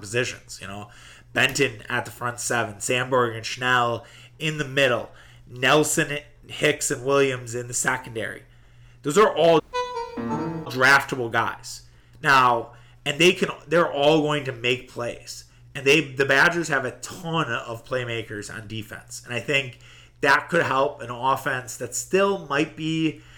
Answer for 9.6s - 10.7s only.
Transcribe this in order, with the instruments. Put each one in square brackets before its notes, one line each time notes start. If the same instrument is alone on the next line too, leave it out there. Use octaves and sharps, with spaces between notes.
[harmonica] B4
A#4
[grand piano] A#2
[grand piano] D#3 [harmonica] A4
[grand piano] E3 [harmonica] A#4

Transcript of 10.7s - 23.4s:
draftable guys. Now, and they can they're all going to make plays. And they the Badgers have a ton of playmakers on defense. And I think that could help an offense that still might be